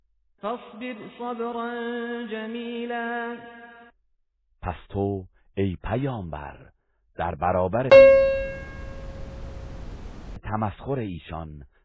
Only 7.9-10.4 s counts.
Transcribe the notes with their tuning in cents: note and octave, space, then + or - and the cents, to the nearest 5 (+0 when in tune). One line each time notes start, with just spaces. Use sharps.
C#5 -40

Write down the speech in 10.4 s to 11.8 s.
تمسخر ایشان